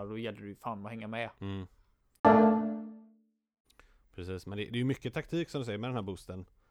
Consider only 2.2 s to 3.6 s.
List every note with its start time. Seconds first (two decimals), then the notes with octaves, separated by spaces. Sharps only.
2.25 A3 A#3 D4